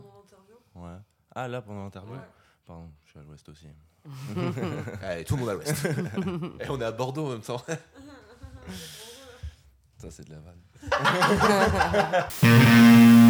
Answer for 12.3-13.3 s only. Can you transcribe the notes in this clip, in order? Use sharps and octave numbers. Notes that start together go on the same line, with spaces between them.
A#2
C3
A#2